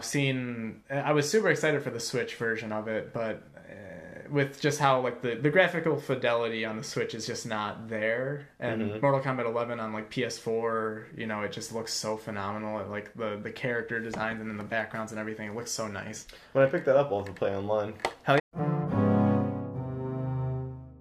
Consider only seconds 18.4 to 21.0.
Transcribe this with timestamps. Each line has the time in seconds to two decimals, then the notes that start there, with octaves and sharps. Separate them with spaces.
18.54 D3 E3 F3
18.89 G#2 C3 F3 G#3 B3 C#4
19.72 D#2 C3